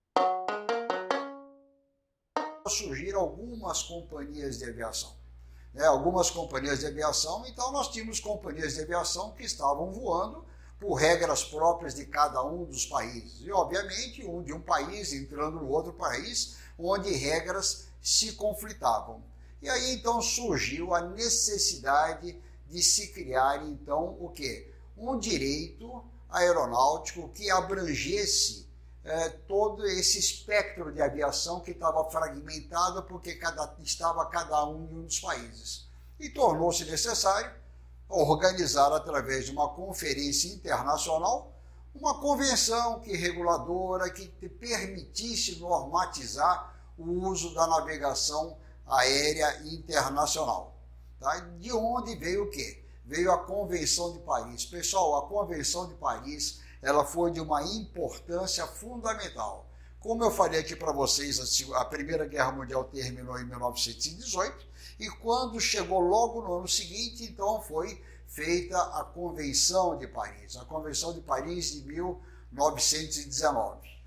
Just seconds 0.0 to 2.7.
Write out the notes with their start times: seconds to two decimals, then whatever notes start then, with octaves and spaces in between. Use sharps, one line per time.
0.16 F#3
0.48 G#3
0.69 A#3
0.90 F#3
1.11 C#4
2.36 D#4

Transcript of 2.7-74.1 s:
a surgir algumas companhias de aviação. Né, algumas companhias de aviação, então nós tínhamos companhias de aviação que estavam voando por regras próprias de cada um dos países. E, obviamente, um de um país entrando no outro país, onde regras se conflitavam. E aí então surgiu a necessidade de se criar então o que? Um direito aeronáutico que abrangesse é, todo esse espectro de aviação que estava fragmentado porque cada, estava cada um em um dos países. E tornou-se necessário organizar através de uma conferência internacional uma convenção que reguladora que permitisse normatizar o uso da navegação aérea internacional. Tá? De onde veio o quê? Veio a Convenção de Paris. Pessoal, a Convenção de Paris ela foi de uma importância fundamental. Como eu falei aqui para vocês, a Primeira Guerra Mundial terminou em 1918 e quando chegou logo no ano seguinte, então foi feita a Convenção de Paris, a Convenção de Paris de 1919.